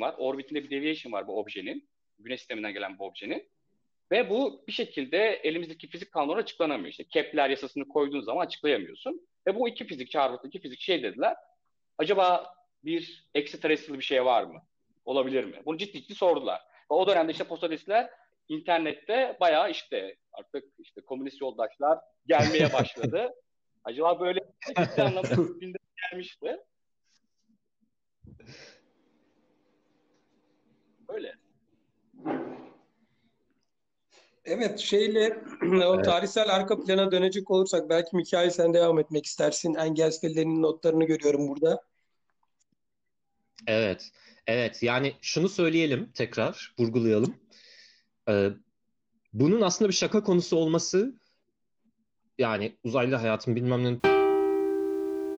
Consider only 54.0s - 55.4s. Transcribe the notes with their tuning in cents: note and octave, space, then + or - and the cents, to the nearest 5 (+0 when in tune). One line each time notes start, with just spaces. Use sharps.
E4 -45 G4 -5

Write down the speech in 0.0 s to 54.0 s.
var. Orbitinde bir deviation var bu objenin. Güneş sisteminden gelen bu objenin. Ve bu bir şekilde elimizdeki fizik kanunları açıklanamıyor. İşte Kepler yasasını koyduğun zaman açıklayamıyorsun. Ve bu iki fizikçi, Harvard'daki fizik şey dediler. Acaba bir extraterrestrial bir şey var mı? Olabilir mi? Bunu ciddi ciddi sordular. Ve o dönemde işte postadistler internette bayağı işte artık işte komünist yoldaşlar gelmeye başladı. Acaba böyle ciddi anlamda gündeme gelmişti. Öyle. Evet şeyle o tarihsel arka plana dönecek olursak belki Mikail sen devam etmek istersin. Engelsfellerinin notlarını görüyorum burada. Evet. Evet yani şunu söyleyelim tekrar vurgulayalım. Ee, bunun aslında bir şaka konusu olması yani uzaylı hayatın bilmem ne